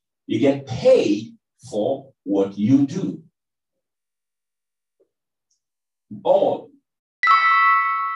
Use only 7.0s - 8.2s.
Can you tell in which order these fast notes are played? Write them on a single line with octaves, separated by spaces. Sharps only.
B6 E6 C#6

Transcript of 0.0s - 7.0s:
You get paid for what you do. Or